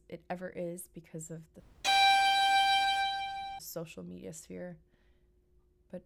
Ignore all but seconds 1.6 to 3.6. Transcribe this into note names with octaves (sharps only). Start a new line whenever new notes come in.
G5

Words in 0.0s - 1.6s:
it ever is because of the